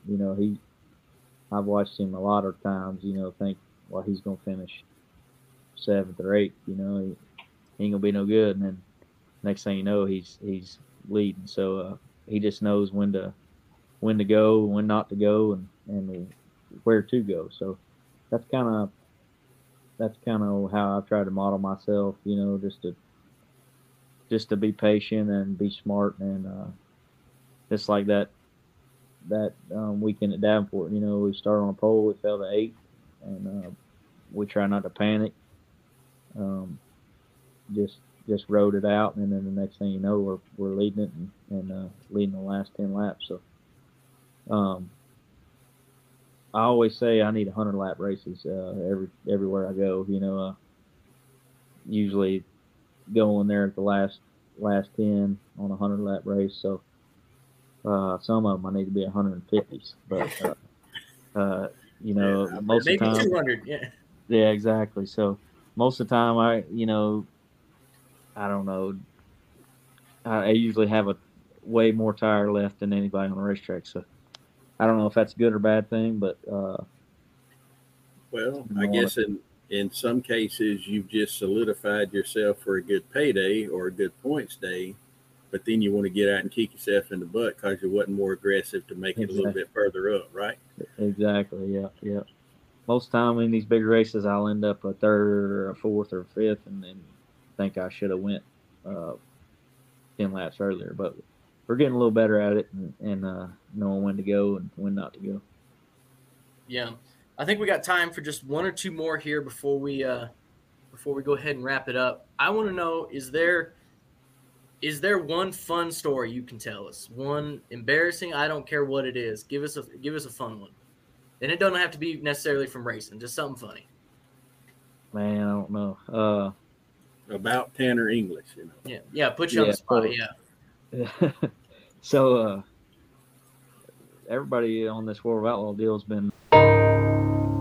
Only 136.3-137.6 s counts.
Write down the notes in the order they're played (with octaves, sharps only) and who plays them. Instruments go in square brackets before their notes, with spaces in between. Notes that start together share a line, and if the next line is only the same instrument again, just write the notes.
[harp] C#2 G#2 G5 [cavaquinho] D#4 [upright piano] A#4 B5 [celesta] A#5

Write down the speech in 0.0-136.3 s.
You know, he, I've watched him a lot of times. You know, think well he's gonna finish seventh or eighth. You know, ain't gonna be no good, and then next thing you know, he's he's leading. So uh, he just knows when to when to go, when not to go, and and where to go. So that's kind of that's kind of how I've tried to model myself. You know, just to just to be patient and be smart and uh, just like that that um, weekend at Davenport. You know, we started on a pole, we fell to eighth, and uh, we try not to panic. Um, just just rode it out, and then the next thing you know, we're we're leading it and, and uh, leading the last ten laps. So. Um, I always say I need 100 lap races uh, every everywhere I go. You know, uh, usually going there at the last last 10 on a 100 lap race. So uh, some of them I need to be 150s, but uh, uh, you know, Yeah, most of Maybe the time, 200. Yeah. yeah, exactly. So most of the time, I you know, I don't know. I I usually have a way more tire left than anybody on the racetrack. So I don't know if that's a good or bad thing, but uh, Well, I guess in in some cases you've just solidified yourself for a good payday or a good points day, but then you want to get out and kick yourself in the butt because you wasn't more aggressive to make it a little bit further up, right? exactly, yeah, yeah. Most time in these big races, I'll end up a third or a fourth or a fifth, and then think I should have went uh, ten laps earlier. But we're getting a little better at it and, and uh, knowing when to go and when not to go. Yeah. I think we got time for just one or two more here before we uh before we go ahead and wrap it up. I want to know is there is there one fun story you can tell us? One embarrassing, I don't care what it is. Give us a give us a fun one. And it doesn't have to be necessarily from racing, just something funny. Man, I don't know. Uh, About Tanner English, you know. Yeah. Yeah, put you on the spot. so- Yeah. so uh everybody on this World of Outlaw deal has been